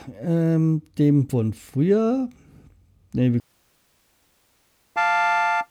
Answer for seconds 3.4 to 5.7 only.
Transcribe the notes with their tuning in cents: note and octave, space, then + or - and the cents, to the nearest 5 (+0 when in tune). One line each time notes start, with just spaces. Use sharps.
F5 +0 A5 +5 D6 +0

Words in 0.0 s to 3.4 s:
ähm, dem von früher. Ne, wie